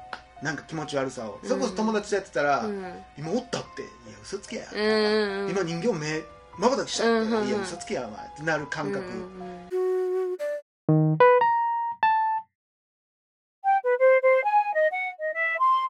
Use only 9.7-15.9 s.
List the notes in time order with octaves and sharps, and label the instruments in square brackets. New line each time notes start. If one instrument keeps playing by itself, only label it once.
[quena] F#4
D5
[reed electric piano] D#3
B4
A#5
A5
[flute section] G5
B4
C5
C5
G#5
D#5
F#5
D#5
E5
C6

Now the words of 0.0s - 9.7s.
なんか気持ち悪さを。それこそ友達とやってたら、うん今おったって。いや嘘つけや、今人形目まばたきしちゃって、いや嘘つけやお前。ってなる感覚、